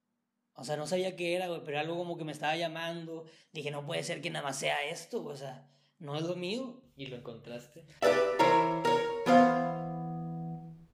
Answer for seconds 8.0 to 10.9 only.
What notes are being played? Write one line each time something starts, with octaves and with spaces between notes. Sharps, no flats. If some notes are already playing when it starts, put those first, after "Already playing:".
G4 G#4 B4 D5 E5
E3 E4 A#4 C5 C#5 A#5
A#4 C#5
E3 B3 C5 F5